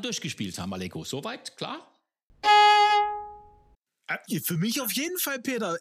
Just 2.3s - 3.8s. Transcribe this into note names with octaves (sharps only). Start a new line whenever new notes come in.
G#4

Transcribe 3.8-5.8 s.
Äh, für mich auf jeden Fall, Peter.